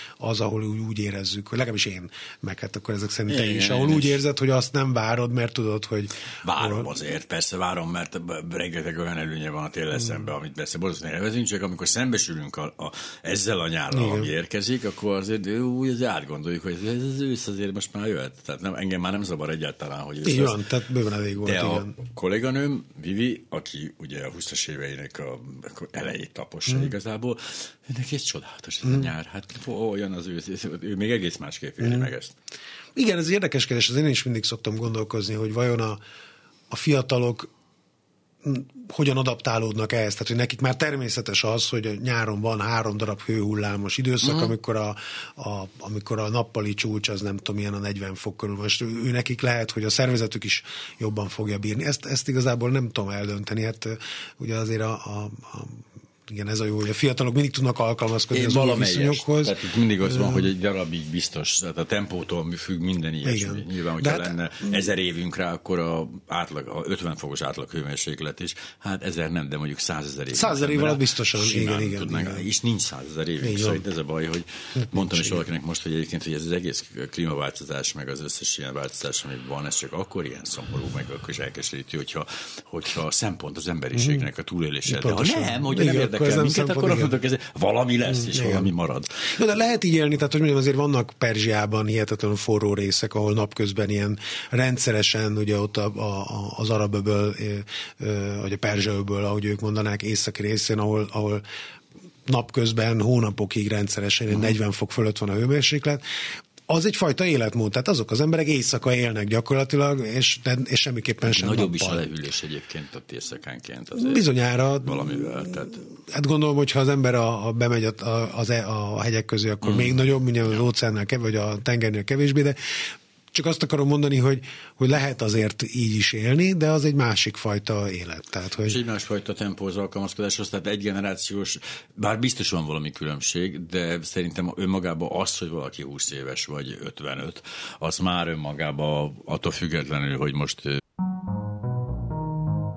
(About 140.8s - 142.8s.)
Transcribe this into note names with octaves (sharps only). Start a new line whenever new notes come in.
F#3
G#2
B2
A#1
D#3
G#2